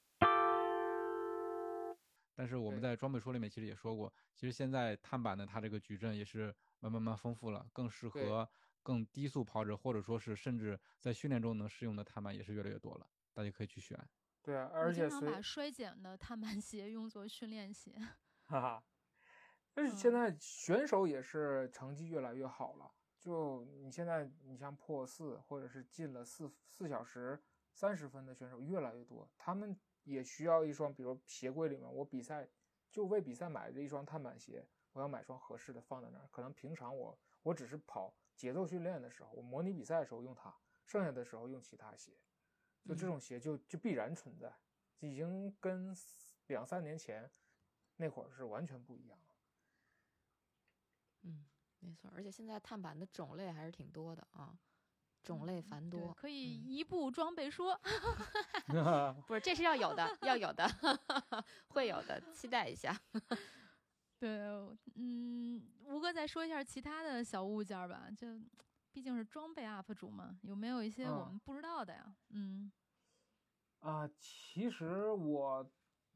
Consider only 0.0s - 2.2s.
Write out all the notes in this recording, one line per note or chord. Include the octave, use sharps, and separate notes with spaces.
F4 G4 A4 D6